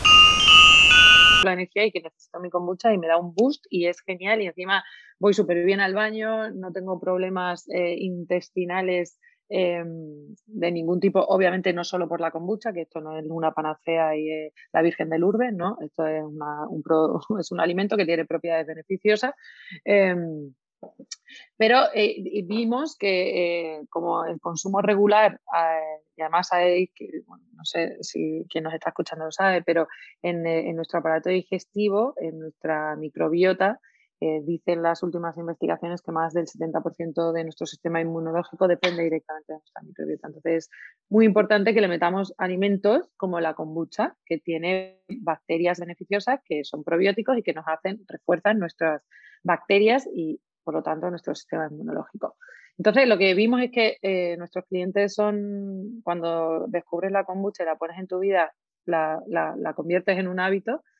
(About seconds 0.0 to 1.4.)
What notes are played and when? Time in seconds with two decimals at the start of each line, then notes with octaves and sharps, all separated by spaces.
0.05 D#6 D#7 F7
0.40 G7
0.48 D#6 E7 F#7
0.90 F#6 D#7 F7
1.11 D#7 F7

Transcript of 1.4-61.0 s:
la energía y que necesito mi kombucha y me da un boost y es genial y encima voy súper bien al baño, no tengo problemas eh, intestinales eh, de ningún tipo, obviamente no solo por la kombucha, que esto no es una panacea y eh, la Virgen de Lourdes, ¿no? Esto es, un, es un alimento que tiene propiedades beneficiosas. Eh, pero eh, vimos que eh, como el consumo regular, eh, y además hay, que, no sé si quien nos está escuchando lo sabe, pero en, en nuestro aparato digestivo, en nuestra microbiota, dicen las últimas investigaciones que más del 70% de nuestro sistema inmunológico depende directamente de nuestra microbiota. Entonces, es muy importante que le metamos alimentos como la kombucha, que tiene bacterias beneficiosas, que son probióticos y que nos hacen, refuerzan nuestras bacterias y, por lo tanto, nuestro sistema inmunológico. Entonces, lo que vimos es que eh, nuestros clientes son, cuando descubres la kombucha y la pones en tu vida, la, la, la conviertes en un hábito